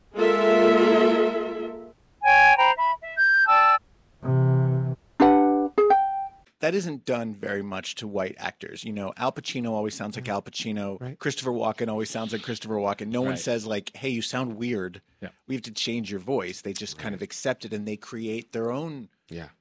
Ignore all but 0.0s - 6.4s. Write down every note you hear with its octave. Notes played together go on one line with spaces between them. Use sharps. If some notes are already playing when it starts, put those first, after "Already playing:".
G#3 A#3 F4 A4 A#4 E5
C#5 G5 G#5
C5 G5 A#5 B5
E5 B5
E5
G6
D5 G5 A5 E6
C3 E3
D4 G4 B4 F#5
G#4
G5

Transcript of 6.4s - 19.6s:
that isn't done very much to white actors. You know, Al Pacino always sounds like Al Pacino. Right. Christopher Walken always sounds like Christopher Walken. No one says like, "Hey, you sound weird. Yeah. We have to change your voice." They just kind of accept it and they create their own Yeah.